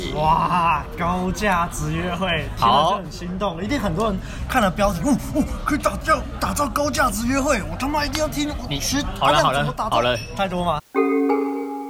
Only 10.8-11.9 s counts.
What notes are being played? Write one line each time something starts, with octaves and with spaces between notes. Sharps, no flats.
C#4 G4 A4 F#5
G#4 A#4 B4 G#5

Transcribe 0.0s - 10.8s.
哇，高价值约会，好，很心动，一定很多人看了标题，呜呜，可以打造打造高价值约会，我他妈一定要听。你吃好了好了好了，太多吗？